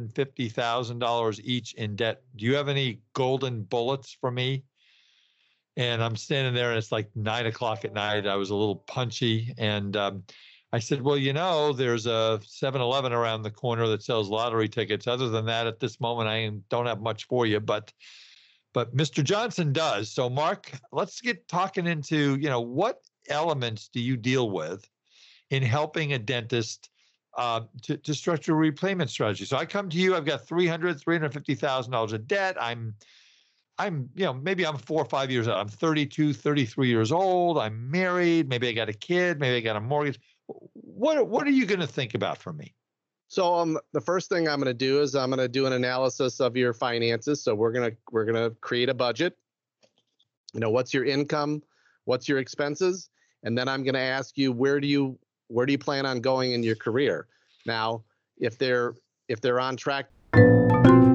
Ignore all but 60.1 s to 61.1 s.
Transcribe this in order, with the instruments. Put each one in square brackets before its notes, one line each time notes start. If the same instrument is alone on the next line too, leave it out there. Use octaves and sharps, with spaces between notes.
[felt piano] A#1 B3 A6 [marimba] A2 B4
[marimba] B2 A5
[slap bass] C4 [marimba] F4 F#4 C6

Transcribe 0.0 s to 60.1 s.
and fifty thousand dollars each in debt. Do you have any golden bullets for me? and I'm standing there, and it's like nine o'clock at night. I was a little punchy, and um, I said, "Well, you know, there's a 7-Eleven around the corner that sells lottery tickets. Other than that, at this moment, I don't have much for you, but." But Mr. Johnson does. So, Mark, let's get talking into, you know, what elements do you deal with in helping a dentist uh, to, to structure a repayment strategy. So I come to you, I've got 300, $350,000 of debt. I'm, I'm, you know, maybe I'm four or five years old. I'm 32, 33 years old. I'm married. Maybe I got a kid. Maybe I got a mortgage. What, what are you going to think about for me? So um, the first thing I'm going to do is I'm going to do an analysis of your finances. So we're going to we're going to create a budget. You know, what's your income? What's your expenses? And then I'm going to ask you where do you where do you plan on going in your career? Now, if they're if they're on track